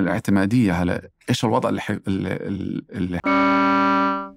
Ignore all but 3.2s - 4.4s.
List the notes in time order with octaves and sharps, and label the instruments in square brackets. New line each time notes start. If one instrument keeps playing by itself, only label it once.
[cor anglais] G3 [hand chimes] C#4 D5 C#7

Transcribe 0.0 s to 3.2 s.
الاعتمادية على إيش الوضع اللي, حي... اللي